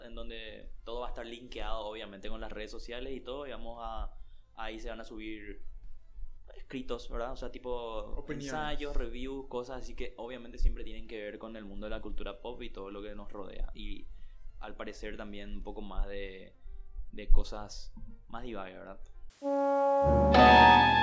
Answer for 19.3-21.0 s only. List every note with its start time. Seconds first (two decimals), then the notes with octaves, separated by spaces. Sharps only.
19.44 C#4
20.03 D2 A#2 G3
20.34 B3 D#4 G#5 A5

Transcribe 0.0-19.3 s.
En donde todo va a estar linkeado, obviamente, con las redes sociales y todo. Y vamos a... Ahí se van a subir escritos, ¿verdad? O sea, tipo Opiniones. ensayos, reviews, cosas así que obviamente siempre tienen que ver con el mundo de la cultura pop y todo lo que nos rodea. Y al parecer también un poco más de, de cosas más divague, ¿verdad?